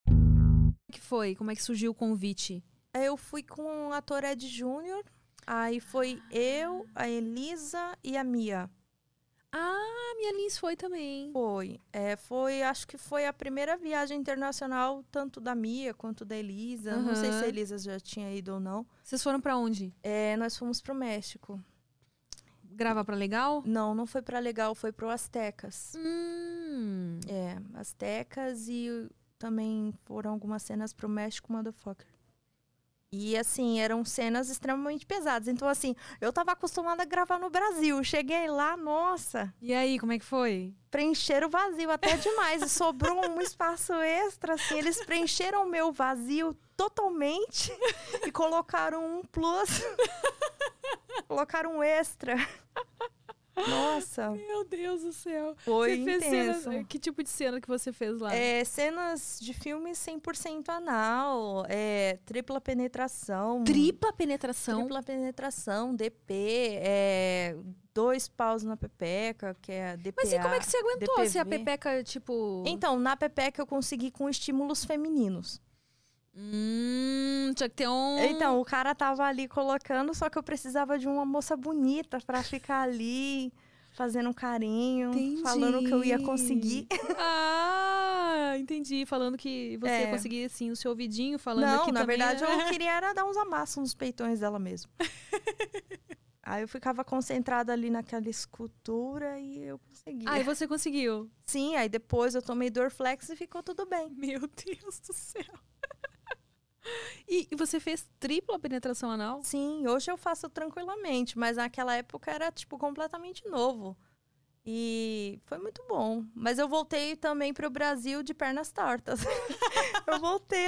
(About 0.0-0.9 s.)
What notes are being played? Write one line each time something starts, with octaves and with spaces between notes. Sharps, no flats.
G#1 D#2